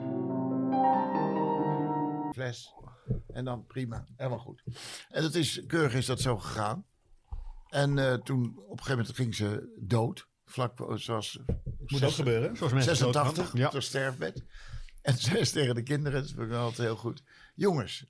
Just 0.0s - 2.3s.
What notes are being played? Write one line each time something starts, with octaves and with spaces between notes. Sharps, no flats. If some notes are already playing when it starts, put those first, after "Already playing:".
Already playing: A2 C3
F#3
C3
C4
D4 G5
A#5
G3 A5
D#3 A5
D#3 A#5
D3
D3
D3